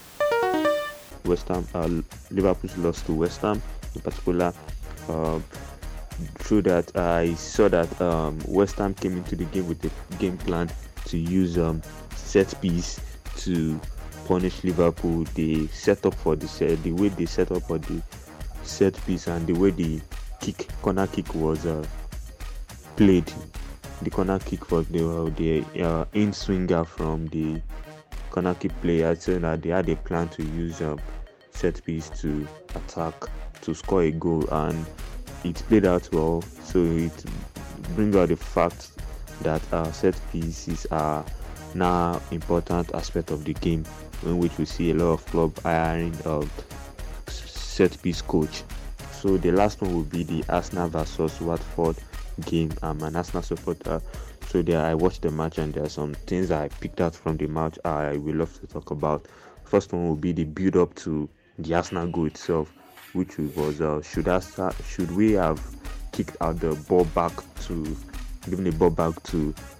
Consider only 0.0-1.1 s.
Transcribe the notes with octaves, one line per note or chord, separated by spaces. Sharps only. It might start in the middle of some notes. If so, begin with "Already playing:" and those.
D5
A#4
F#4
D#4
D5